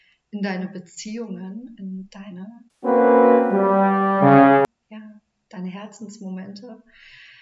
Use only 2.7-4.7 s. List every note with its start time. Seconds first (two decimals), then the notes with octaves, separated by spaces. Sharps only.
2.84 A#3 C4 C#4 F#4 B4
3.52 G3
4.21 C#3